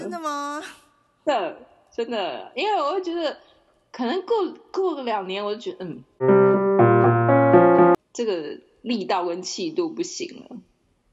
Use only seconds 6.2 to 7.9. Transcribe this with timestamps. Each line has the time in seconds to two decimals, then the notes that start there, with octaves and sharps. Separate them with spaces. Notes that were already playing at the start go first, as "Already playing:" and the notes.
Already playing: C3
6.28 G3
6.54 G3
6.79 A#2
7.04 A#2
7.29 C#4
7.53 F3
7.78 F3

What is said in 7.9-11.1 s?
这个力道跟气度不行了。